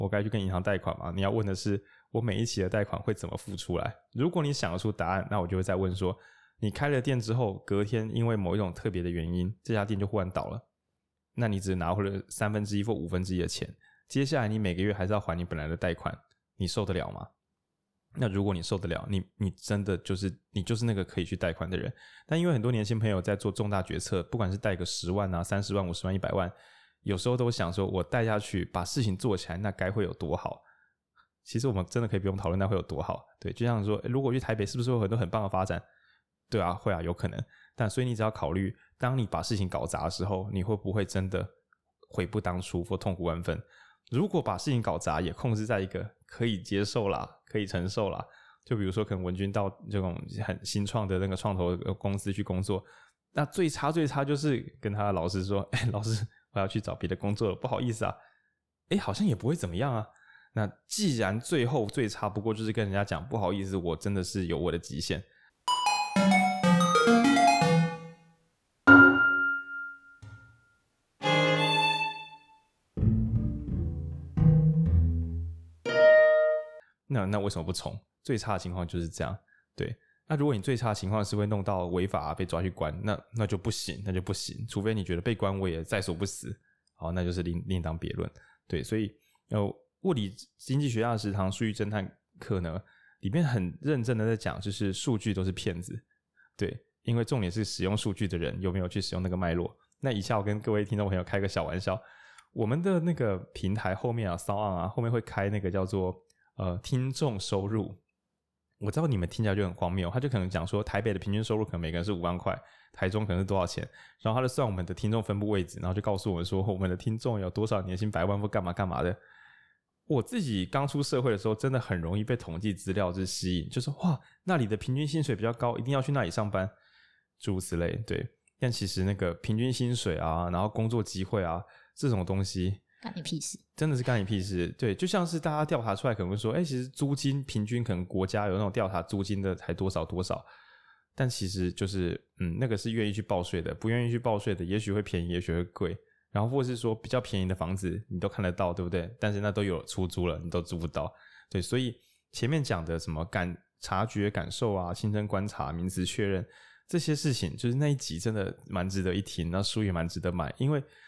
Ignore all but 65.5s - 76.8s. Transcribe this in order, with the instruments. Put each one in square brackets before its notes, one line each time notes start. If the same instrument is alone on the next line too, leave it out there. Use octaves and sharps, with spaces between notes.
[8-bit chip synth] B5
G#5
G3
F#5
F3
D#6
A#4
A#3
C#4
F5
G#5
E3
[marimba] C#4 [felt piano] F6
[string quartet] D#3 D4 G#4 C5
A5
[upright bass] A#1 A2
D3
E2 C#3
D#3 E3
E2
[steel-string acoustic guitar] A#4 D#5